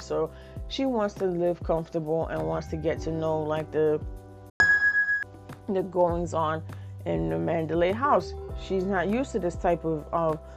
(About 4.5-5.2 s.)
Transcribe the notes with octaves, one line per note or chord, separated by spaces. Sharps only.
G#6